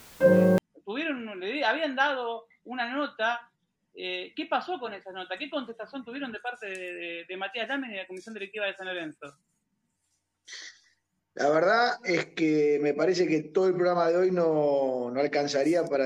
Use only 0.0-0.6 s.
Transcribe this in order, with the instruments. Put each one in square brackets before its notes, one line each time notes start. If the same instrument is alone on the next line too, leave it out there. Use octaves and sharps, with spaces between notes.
[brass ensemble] G#2 D#3 F#3 [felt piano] C5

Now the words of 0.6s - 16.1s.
tuvieron, habían dado una nota. Eh, ¿Qué pasó con esa nota? ¿Qué contestación tuvieron de parte de, Matías Lamen y de la Comisión Directiva de San Lorenzo? La verdad es que me parece que todo el programa de hoy no, alcanzaría para